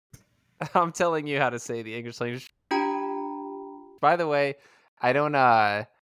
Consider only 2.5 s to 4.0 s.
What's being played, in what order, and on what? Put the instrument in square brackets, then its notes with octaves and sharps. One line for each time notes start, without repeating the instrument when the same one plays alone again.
[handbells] D4 F4 G4 G5 A#5 B5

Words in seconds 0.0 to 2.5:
I'm telling you how to say the English language.